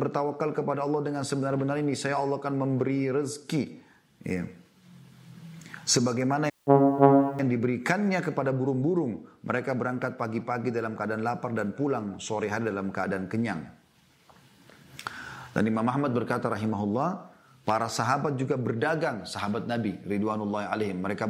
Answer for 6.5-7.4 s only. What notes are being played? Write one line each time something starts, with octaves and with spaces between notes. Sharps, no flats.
C#3
C#3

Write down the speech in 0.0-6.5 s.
bertawakal kepada Allah dengan sebenar-benar ini, saya Allah akan memberi rezeki. Ya. Sebagaimana